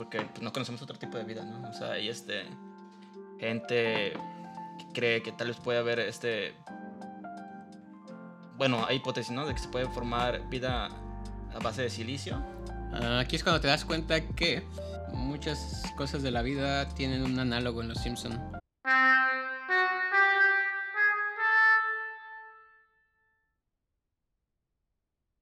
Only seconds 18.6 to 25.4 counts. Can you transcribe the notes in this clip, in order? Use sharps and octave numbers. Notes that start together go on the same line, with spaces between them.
C4
F#4
G4
G#4
A4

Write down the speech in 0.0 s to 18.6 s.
Porque pues, no conocemos otro tipo de vida, ¿no? O sea, hay este. gente que cree que tal vez puede haber este. Bueno, hay hipótesis, ¿no? De que se puede formar vida a base de silicio. Ah, Aquí es cuando te das cuenta que muchas cosas de la vida tienen un análogo en los Simpson.